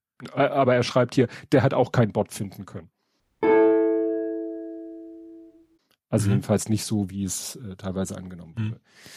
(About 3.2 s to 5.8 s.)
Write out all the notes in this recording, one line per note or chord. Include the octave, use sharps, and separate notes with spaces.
E4 A4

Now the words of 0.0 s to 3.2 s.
Aber er schreibt hier, der hat auch keinen Bot finden können.